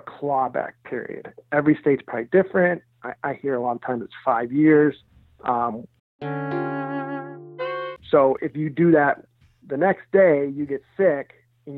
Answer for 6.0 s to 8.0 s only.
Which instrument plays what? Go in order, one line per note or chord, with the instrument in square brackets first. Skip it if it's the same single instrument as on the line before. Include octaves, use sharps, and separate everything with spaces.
[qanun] D3 [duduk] C#4
[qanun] F4 G4
[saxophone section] F#4 C5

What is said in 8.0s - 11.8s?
so if you do that the next day, you get sick, and